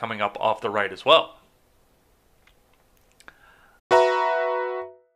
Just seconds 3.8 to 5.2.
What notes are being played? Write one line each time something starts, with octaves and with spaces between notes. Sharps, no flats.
F#4 B4 E5 A#5